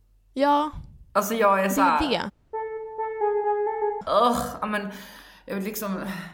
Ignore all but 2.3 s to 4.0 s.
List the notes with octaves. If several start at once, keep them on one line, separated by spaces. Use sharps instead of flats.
A4
A4
G#4
G#4
A4
G#4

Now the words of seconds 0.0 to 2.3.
Ja, Alltså jag är så här, det.